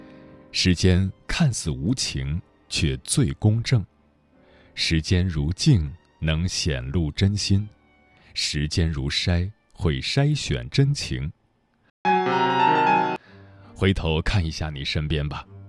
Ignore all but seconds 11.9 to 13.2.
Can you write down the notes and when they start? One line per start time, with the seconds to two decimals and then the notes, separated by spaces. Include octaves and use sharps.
12.05 F#3 G#5
12.26 C3
12.32 A#5
12.46 C3 A#5
12.60 A5
12.67 D#3
12.75 A5
12.87 F#3 G#5